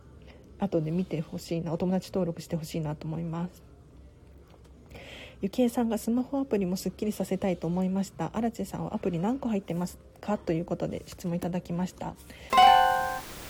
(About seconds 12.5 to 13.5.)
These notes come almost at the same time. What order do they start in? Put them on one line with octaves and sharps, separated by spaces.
C5 F#5 G5 A5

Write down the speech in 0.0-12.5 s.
後で見てほしいなお友達登録してほしいなと思います。ゆきえさんがスマホアプリもすっきりさせたいと思いました。荒地さんはアプリ何個入ってますか？ということで質問いただきました。